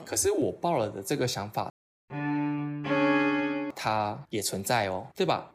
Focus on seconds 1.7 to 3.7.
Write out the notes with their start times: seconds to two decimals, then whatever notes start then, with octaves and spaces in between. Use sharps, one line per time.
2.11 D3
2.84 C#4 D4 G#4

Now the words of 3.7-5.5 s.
它也存在哦，对吧？